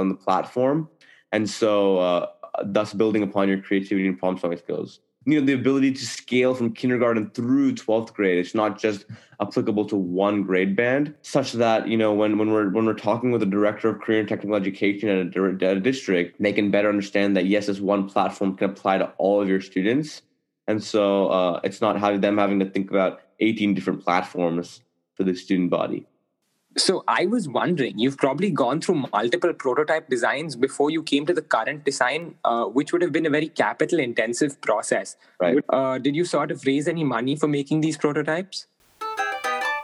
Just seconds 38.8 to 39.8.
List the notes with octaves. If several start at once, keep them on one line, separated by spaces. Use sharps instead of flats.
A4
G#4 E5 G5
D5
B3 G4 D#5 G5
D5 A5 D6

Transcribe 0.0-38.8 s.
on the platform, and so uh, thus building upon your creativity and problem solving skills you know the ability to scale from kindergarten through 12th grade. It's not just applicable to one grade band such that you know when, when we're when we're talking with a director of career and technical education at a, at a district they can better understand that yes this one platform can apply to all of your students. And so uh, it's not having them having to think about 18 different platforms for the student body so I was wondering, you've probably gone through multiple prototype designs before you came to the current design, uh, which would have been a very capital intensive process. Right. Uh, did you sort of raise any money for making these prototypes?